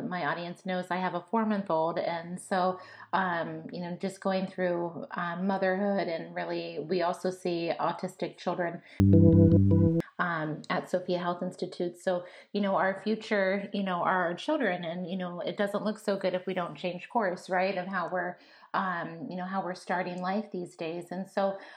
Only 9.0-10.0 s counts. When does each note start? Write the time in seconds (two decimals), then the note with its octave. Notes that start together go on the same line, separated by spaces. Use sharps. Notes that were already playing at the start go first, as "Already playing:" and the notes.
Already playing: G2
9.13 E3
9.33 G2
9.52 G2
9.71 E3